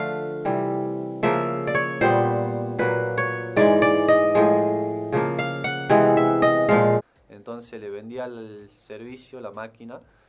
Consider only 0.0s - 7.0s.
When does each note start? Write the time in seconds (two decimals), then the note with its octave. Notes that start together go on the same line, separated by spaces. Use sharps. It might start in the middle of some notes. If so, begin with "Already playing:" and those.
Already playing: D3 F3 A3 F5
0.45 C3 E3 G3
1.23 C#3 F3 A#3 E5
1.67 D5
1.75 C#5
2.01 A#2 G3 B3 C5
2.79 A#2 F#3 A#3 B4
3.18 C#5
3.56 G#2 E3 G#3 D5
3.82 D5
4.08 D#5
4.35 A2 F3 G#3
5.12 C#3 F3 A#3
5.39 F5
5.64 F#5
5.90 C3 E3 G#3 B3
6.17 E5
6.42 D#5
6.69 A#2 F3 G#3 F5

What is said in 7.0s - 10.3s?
Entonces le vendía el servicio, la máquina,